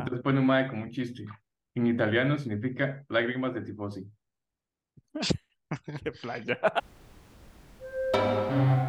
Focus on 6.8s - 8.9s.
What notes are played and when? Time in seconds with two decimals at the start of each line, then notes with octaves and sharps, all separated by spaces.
7.81 C5
8.14 G#2 G3 B3 E4
8.49 C3 C#4
8.66 F#5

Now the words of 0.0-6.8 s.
Entonces pone un mae como un chiste. En italiano significa lágrimas de tifosi. Qué playa.